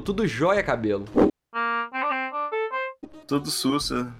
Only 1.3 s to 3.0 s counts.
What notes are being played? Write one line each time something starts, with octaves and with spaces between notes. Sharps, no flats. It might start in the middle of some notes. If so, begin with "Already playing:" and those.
A#3
C4
D4
C4
D4
A4
C5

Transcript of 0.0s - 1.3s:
Tudo jóia, Cabelo?